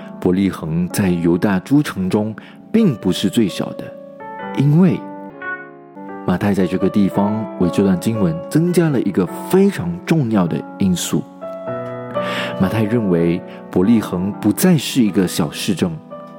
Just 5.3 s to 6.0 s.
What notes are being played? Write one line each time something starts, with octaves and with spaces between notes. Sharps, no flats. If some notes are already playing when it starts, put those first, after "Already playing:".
Already playing: D#3 G#3 C#4 F4
F#4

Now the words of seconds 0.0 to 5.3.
：“伯利恒在犹大诸城中，并不是最小的，因为